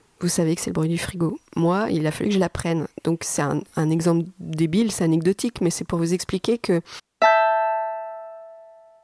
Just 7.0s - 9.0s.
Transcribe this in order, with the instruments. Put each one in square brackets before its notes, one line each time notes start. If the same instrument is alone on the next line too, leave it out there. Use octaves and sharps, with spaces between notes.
[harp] E5 A5 G6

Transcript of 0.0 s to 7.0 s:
Vous savez que c'est le bruit du frigo. Moi, il a fallu que je l'apprenne. Donc c'est un, exemple débile, c'est anecdotique, mais c'est pour vous expliquer que,